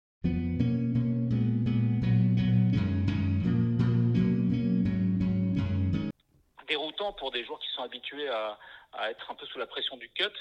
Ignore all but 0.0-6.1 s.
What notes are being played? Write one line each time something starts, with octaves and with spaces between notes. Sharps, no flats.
F2 F3 B3
B2 A#3 C#4
B2 A#3 C#4
A#2 G#3 B3
A#2 G#3 B3
A#2 F#3 B3
A#2 F#3 B3
F#2 D#3 G#3 C#4
F#2 D#3 G#3 C#4
A#2 F3 A#3
A#2 F3 A#3
B2 F#3 A#3 C#4
B2 F#3 A#3 C#4
G#2 F#3 C#4
G#2 F#3 C#4
F#2 D#3 G#3 C#4
D#3 G#3 C#4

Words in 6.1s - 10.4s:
déroutant pour des joueurs qui sont habitués à, être un peu sous la pression du cut.